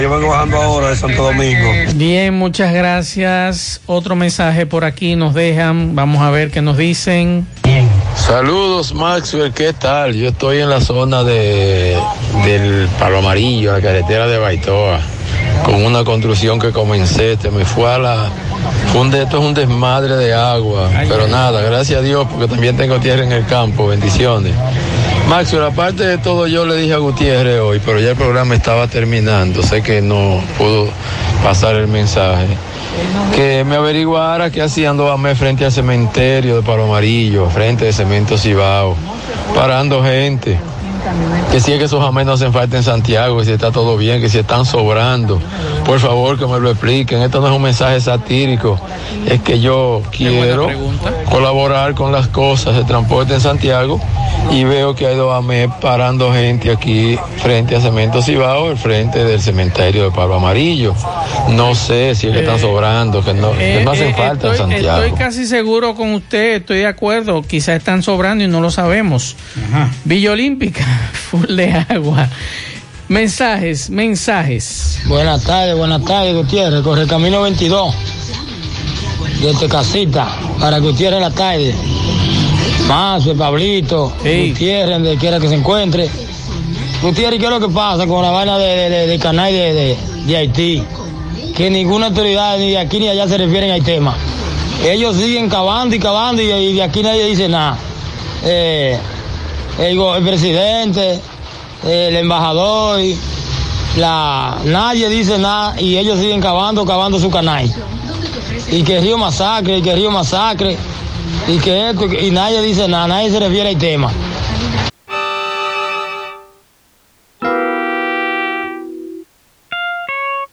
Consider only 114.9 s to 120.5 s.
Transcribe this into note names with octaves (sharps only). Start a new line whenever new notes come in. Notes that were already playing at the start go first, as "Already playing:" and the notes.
G4 D5 A5 D#6 E6 F#6
B3 E4 F#4 G4 A#4 B4 F5 E6
F5
C#5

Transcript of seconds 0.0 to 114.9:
Yo vengo bajando ahora de Santo Domingo. Bien, muchas gracias. Otro mensaje por aquí nos dejan. Vamos a ver qué nos dicen. Saludos Maxwell, ¿qué tal? Yo estoy en la zona de, del Palo Amarillo, la carretera de Baitoa, con una construcción que comencé, este, me fue a la... fue un esto es un desmadre de agua, pero nada, gracias a Dios, porque también tengo tierra en el campo, bendiciones. Maxwell, aparte de todo, yo le dije a Gutiérrez hoy, pero ya el programa estaba terminando, sé que no pudo pasar el mensaje que me averiguara qué hacían Doamé frente al cementerio de Palo Amarillo, frente de Cemento Cibao, parando gente. Que si es que esos jamés no hacen falta en Santiago, que si está todo bien, que si están sobrando. Por favor, que me lo expliquen. Esto no es un mensaje satírico, es que yo quiero colaborar con las cosas de transporte en Santiago y veo que hay Doamé parando gente aquí frente a Cemento Cibao, el frente del cementerio de Palo Amarillo. No sé si es que están sobrando, que no, que no hacen Eh, falta en Santiago. estoy casi seguro con usted, estoy de acuerdo. Quizás están sobrando y no lo sabemos. Villa Olímpica, full de agua. Mensajes, mensajes. Buenas tardes, buenas tardes, Gutiérrez. Corre el camino 22. Desde casita, para Gutiérrez la tarde. Mazo, Pablito, Gutiérrez, donde quiera que se encuentre. Gutiérrez, ¿qué es lo que pasa con la vaina de, de, de- canal de, de- de Haití? Que ninguna autoridad ni de aquí ni de allá se refieren al tema. Ellos siguen cavando y cavando y, y de aquí nadie dice nada. Eh, el, presidente, el embajador, la, nadie dice nada y ellos siguen cavando, cavando su canal. Y que Río Masacre, y que Río Masacre, y que esto, y nadie dice nada, nadie se refiere al tema.